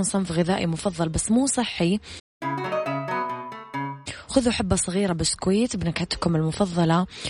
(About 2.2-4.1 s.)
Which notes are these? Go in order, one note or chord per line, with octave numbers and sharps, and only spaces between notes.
C#3 E4
F#4
F#3 A3
D#5
C#3 E5
F#3 B3
B2
A3
C#3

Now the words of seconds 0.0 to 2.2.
صنف غذائي مفضل بس مو صحي